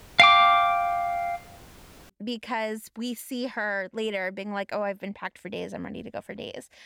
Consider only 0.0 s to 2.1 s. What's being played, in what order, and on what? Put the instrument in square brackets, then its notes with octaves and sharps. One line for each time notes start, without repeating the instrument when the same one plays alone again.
[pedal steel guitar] F5 G5 D6